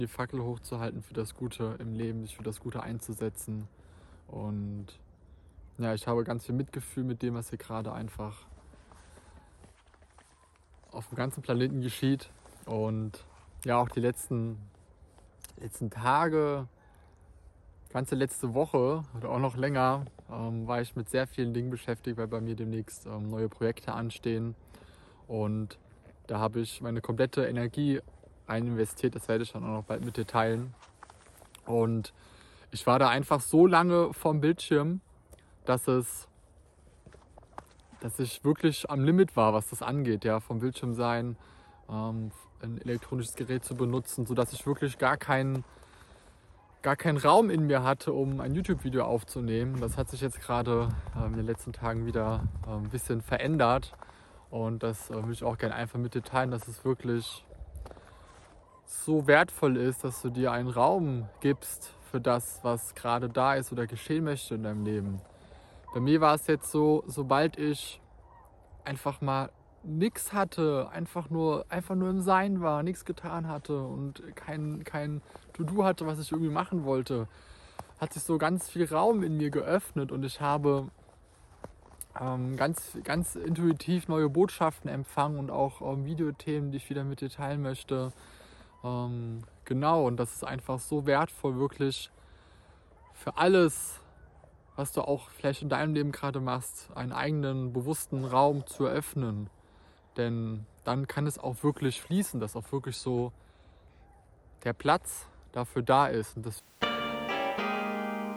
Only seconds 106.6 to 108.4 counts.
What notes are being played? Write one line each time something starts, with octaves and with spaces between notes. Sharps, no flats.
D2 A#3 D5
G3 C#4 E4 G4
G#3 A#3 D#4 G4 G#4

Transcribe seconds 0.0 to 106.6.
die Fackel hochzuhalten für das Gute im Leben, sich für das Gute einzusetzen. Und ja, ich habe ganz viel Mitgefühl mit dem, was hier gerade einfach auf dem ganzen Planeten geschieht. Und ja, auch die letzten, letzten Tage, ganze letzte Woche oder auch noch länger, ähm, war ich mit sehr vielen Dingen beschäftigt, weil bei mir demnächst ähm, neue Projekte anstehen. Und da habe ich meine komplette Energie rein investiert. Das werde ich dann auch noch bald mit dir teilen. Und ich war da einfach so lange vorm Bildschirm, dass es, dass ich wirklich am Limit war, was das angeht, ja, vom Bildschirm sein, ähm, ein elektronisches Gerät zu benutzen, sodass ich wirklich gar keinen gar keinen Raum in mir hatte, um ein YouTube-Video aufzunehmen. Das hat sich jetzt gerade äh, in den letzten Tagen wieder äh, ein bisschen verändert. Und das äh, will ich auch gerne einfach mit dir teilen, dass es wirklich so wertvoll ist, dass du dir einen Raum gibst für das, was gerade da ist oder geschehen möchte in deinem Leben. Bei mir war es jetzt so, sobald ich einfach mal nichts hatte, einfach nur, einfach nur im Sein war, nichts getan hatte und kein, kein To-Do hatte, was ich irgendwie machen wollte, hat sich so ganz viel Raum in mir geöffnet und ich habe ähm, ganz, ganz intuitiv neue Botschaften empfangen und auch ähm, Videothemen, die ich wieder mit dir teilen möchte. Ähm, genau, und das ist einfach so wertvoll, wirklich für alles, was du auch vielleicht in deinem Leben gerade machst, einen eigenen bewussten Raum zu eröffnen. Denn dann kann es auch wirklich fließen, dass auch wirklich so der Platz dafür da ist. Und das